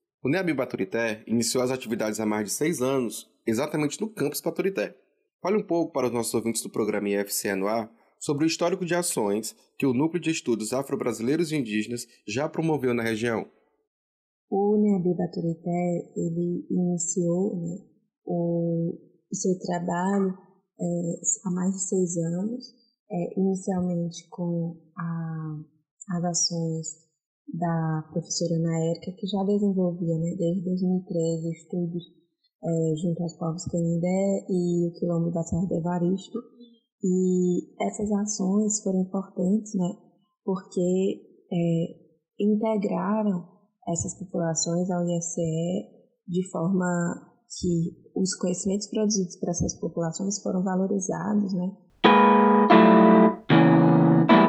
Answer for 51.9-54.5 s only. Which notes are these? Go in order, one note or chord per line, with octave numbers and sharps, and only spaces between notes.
G#3 A#3 B4
F#3 G3 A3 E4 F4
C#3 E3 A#3 B3 C#4
F3 G3 G#3 A#3 B3 E4